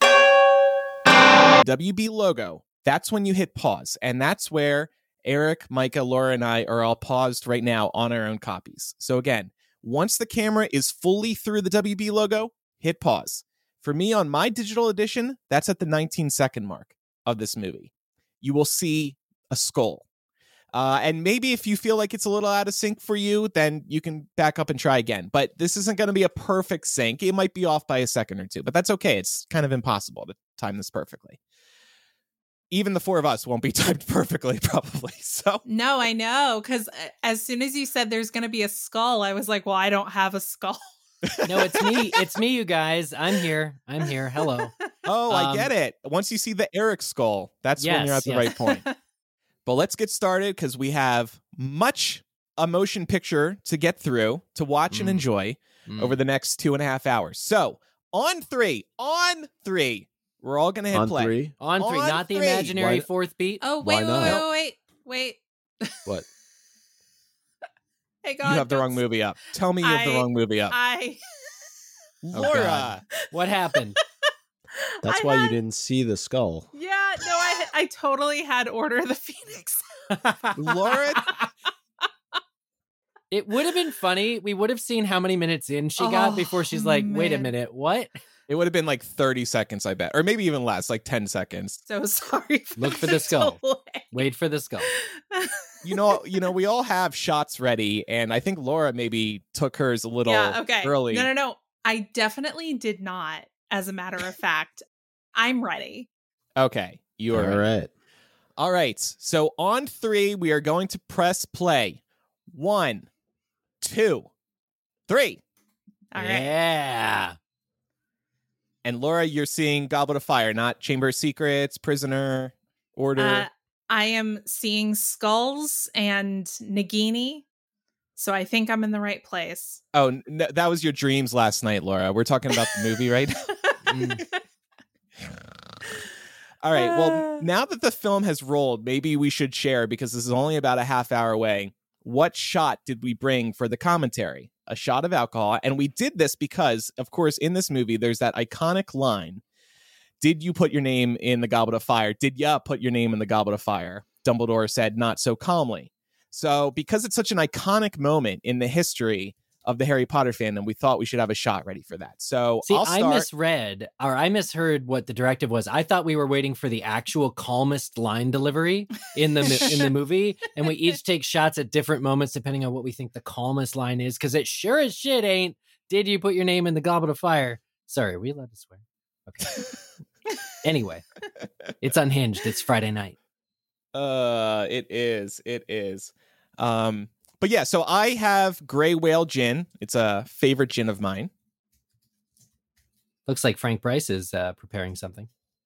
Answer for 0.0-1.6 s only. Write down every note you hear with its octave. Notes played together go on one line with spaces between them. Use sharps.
C#5 G5
C4 D4 B4 G5